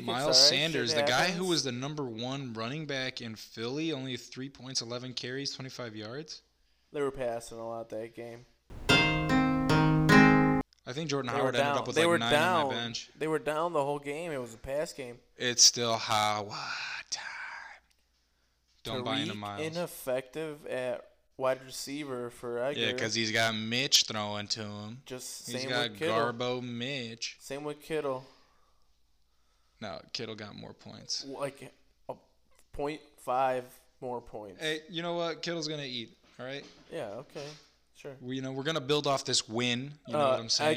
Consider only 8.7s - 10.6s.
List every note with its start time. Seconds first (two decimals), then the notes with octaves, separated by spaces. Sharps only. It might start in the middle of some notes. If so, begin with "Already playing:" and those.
8.89 D#3 C5 F5
9.29 C4
9.69 D#3
10.09 G#3 C4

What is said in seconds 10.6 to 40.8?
I think Jordan They Howard ended up with they like were nine down. on my bench. They were down the whole game. It was a pass game. It's still Howard time. Don't buy into Miles. Ineffective at wide receiver for Edgar. Yeah, because he's got Mitch throwing to him. just He's same got with Kittle. Garbo Mitch. Same with Kittle. No, Kittle got more points. Like a point five more points. Hey, you know what? Kittle's gonna eat. All right. Yeah. Okay. Sure. We, you know, we're gonna build off this win. You know uh, what I'm saying?